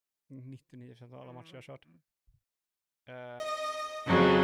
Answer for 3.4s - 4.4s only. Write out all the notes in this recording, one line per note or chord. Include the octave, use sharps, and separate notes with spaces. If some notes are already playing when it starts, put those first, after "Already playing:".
Already playing: D#5
F2 C#3 F#3